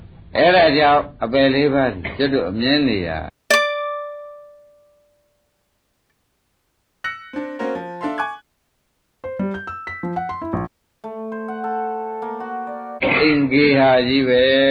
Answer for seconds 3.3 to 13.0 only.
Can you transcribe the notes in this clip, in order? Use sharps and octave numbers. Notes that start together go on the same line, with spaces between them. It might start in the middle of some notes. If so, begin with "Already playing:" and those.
D5 D6
E6 F#6 A#6 C#7 F#7
C4 D4
A#3 C4 C#4 F#4 A#4 C5
F3
D4 A4 E5 F5 C6
G#5 C#6 D6 F#6 G#6
C5
G3
G6
E6
B6
F3
F#5
C6
E4
A#1
A3
C5
F#5
A4
A#3
F#4
D5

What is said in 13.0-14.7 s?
အင်္ဂေဟာကြီးပဲ